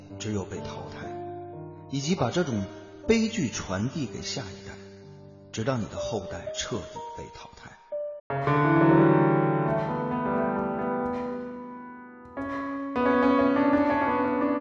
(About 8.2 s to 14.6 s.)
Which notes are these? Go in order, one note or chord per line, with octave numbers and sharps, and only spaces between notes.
C#3
D3
E3
E3
F#3
F#3
G3
A3
B3
B3
G3
A3
G3
B3
C#4
B3
C#4
C#4
C#4
D4
D4
C#4
C#4
B3
C#4
D4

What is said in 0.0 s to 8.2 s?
只有被淘汰，以及把这种悲剧传递给下一代，直到你的后代彻底被淘汰。